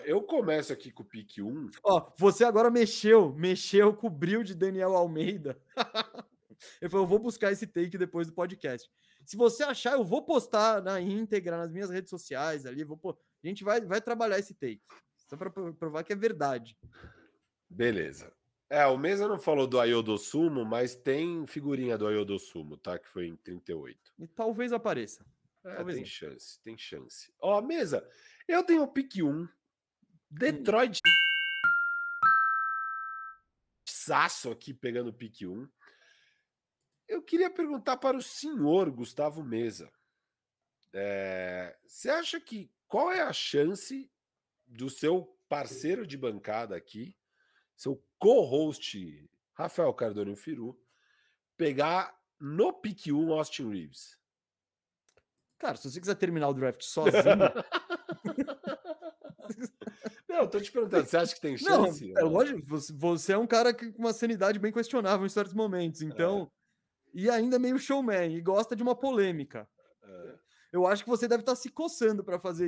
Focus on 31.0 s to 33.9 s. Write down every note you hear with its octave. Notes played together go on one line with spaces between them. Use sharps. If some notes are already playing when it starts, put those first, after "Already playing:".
G6 C#7 F7 F#7
F6
E6 G6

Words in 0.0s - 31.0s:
Eu começo aqui com o pique 1. Ó, você agora mexeu, mexeu com o brilho de Daniel Almeida. Ele falou, eu vou buscar esse take depois do podcast. Se você achar, eu vou postar na íntegra, nas minhas redes sociais ali. Vou A gente vai, vai trabalhar esse take. Só para provar que é verdade. Beleza. É, o Mesa não falou do Ayodossumo, mas tem figurinha do Ayodossumo, tá? Que foi em 38. E talvez apareça. É, Talvez tem não. chance, tem chance. Ó, Mesa, eu tenho o pique 1. Detroit